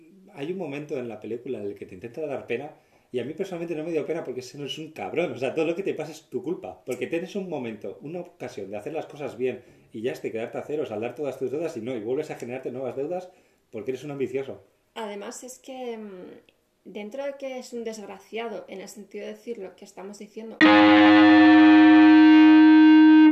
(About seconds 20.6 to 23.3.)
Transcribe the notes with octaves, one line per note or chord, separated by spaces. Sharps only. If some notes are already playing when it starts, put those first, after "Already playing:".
D#4 C5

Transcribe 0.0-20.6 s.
hay un momento en la película en el que te intenta dar pena y a mí personalmente no me dio pena porque ese no es un cabrón. O sea, todo lo que te pasa es tu culpa. Porque tienes un momento, una ocasión de hacer las cosas bien y ya es de quedarte a cero, saldar todas tus deudas y no, y vuelves a generarte nuevas deudas porque eres un ambicioso. Además es que mm, dentro de que es un desgraciado, en el sentido de decir lo que estamos diciendo,